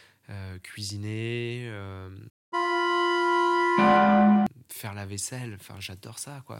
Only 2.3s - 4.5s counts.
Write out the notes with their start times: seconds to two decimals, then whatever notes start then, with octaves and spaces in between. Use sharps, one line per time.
2.53 F4 B5
3.78 G#3 D5 F#5